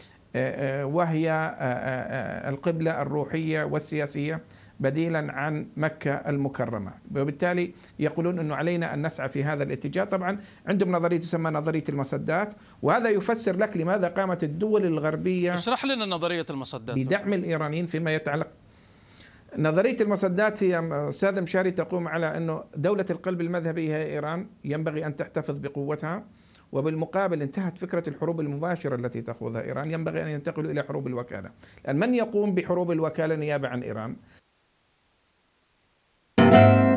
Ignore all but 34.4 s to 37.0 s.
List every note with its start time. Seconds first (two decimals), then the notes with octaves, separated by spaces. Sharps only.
36.38 G2 C3 F3 A#3 E4 F4
36.51 G#2 A#3 C4 E5 F#5 F6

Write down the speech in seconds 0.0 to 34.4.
آه، آه، وهي آه، القبلة الروحية والسياسية بديلا عن مكة المكرمة. وبالتالي يقولون أنه علينا أن نسعى في هذا الاتجاه. طبعا عندهم نظرية تسمى نظرية المصدات وهذا يفسر لك لماذا قامت الدول الغربية اشرح لنا نظرية المصدات بدعم الإيرانيين فيما يتعلق نظرية المصدات هي أستاذ مشاري تقوم على أنه دولة القلب المذهبي هي إيران ينبغي أن تحتفظ بقوتها وبالمقابل انتهت فكرة الحروب المباشرة التي تخوضها إيران ينبغي أن ينتقلوا إلى حروب الوكالة. لأن من يقوم بحروب الوكالة نيابة عن إيران؟